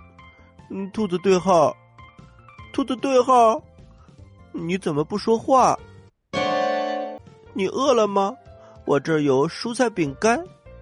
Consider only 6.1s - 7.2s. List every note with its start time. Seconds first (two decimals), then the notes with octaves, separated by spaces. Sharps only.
6.33 A3 D4 C5 C#5 F#5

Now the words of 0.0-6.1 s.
嗯，兔子对号，兔子对号，你怎么不说话？